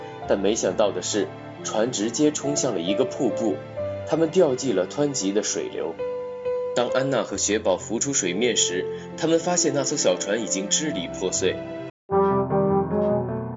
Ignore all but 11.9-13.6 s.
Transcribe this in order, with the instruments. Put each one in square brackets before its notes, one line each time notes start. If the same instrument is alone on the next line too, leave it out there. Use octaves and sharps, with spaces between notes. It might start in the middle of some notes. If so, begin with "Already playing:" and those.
[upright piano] F2 [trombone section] G3
[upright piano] C3
[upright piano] D#3 [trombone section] G3
[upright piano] F2
[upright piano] F#3 [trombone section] G#3
[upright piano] B2
A3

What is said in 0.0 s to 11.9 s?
但没想到的是，船直接冲向了一个瀑布，他们掉进了湍急的水流。当安娜和雪宝浮出水面时，他们发现那艘小船已经支离破碎。